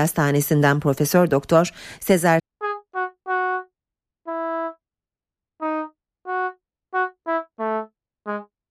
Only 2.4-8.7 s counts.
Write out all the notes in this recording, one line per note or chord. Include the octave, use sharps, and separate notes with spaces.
G#4
F#4
F#4
E4
D#4
F#4
F#4
E4
A3
G#3